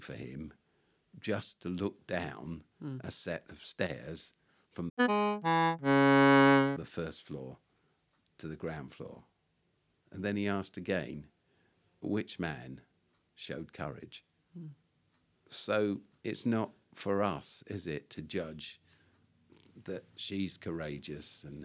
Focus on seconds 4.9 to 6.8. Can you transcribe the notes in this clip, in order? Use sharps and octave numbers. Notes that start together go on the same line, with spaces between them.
B3
G#3
E3
C#3